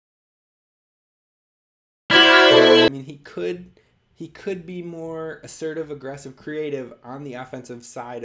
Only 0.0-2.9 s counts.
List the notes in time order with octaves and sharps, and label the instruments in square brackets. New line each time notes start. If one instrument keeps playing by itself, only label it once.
[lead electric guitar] E4 [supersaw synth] F#4 C5 D5 [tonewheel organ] B5 F6 G#6
[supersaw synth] B2 [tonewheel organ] A4 C5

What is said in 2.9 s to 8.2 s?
mean, he could he could be more assertive, aggressive, creative on the offensive side